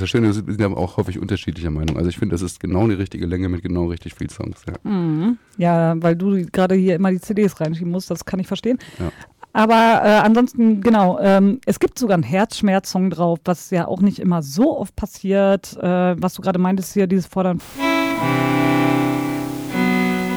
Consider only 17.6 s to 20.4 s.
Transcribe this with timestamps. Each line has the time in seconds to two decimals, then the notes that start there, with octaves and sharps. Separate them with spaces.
17.76 C#4 E4
18.19 C3 E3 D4
19.69 F#3 B3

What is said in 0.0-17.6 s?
ja schön, wir sind aber auch häufig unterschiedlicher Meinung. Also ich finde, das ist genau die richtige Länge mit genau richtig viel Songs. Ja. ja, weil du gerade hier immer die CDs reinschieben musst, das kann ich verstehen. Ja. Aber äh, ansonsten, genau, ähm, es gibt sogar einen Herzschmerz-Song drauf, was ja auch nicht immer so oft passiert. Äh, was du gerade meintest hier, dieses Fordern,